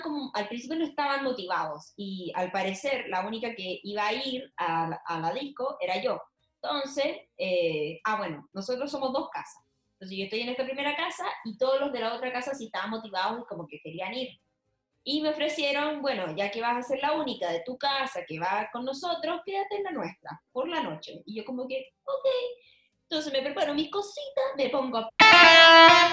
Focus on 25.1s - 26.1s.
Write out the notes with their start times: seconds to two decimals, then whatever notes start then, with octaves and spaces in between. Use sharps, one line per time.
25.22 A4
25.33 F4
25.44 E4
25.89 F4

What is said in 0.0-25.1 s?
como, al principio no estaban motivados y al parecer la única que iba a ir a, la- a la disco era yo. Entonces, eh, ah bueno, nosotros somos dos casas. Entonces yo estoy en esta primera casa y todos los de la otra casa sí estaban motivados y como que querían ir. Y me ofrecieron, bueno, ya que vas a ser la única de tu casa que va con nosotros, quédate en la nuestra, por la noche. Y yo como que, ok. Entonces me preparo mis cositas, me pongo